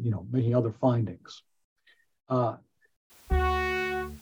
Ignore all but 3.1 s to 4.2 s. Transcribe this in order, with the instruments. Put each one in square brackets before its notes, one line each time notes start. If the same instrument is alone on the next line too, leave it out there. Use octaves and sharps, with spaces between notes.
[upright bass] D2 [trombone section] F#4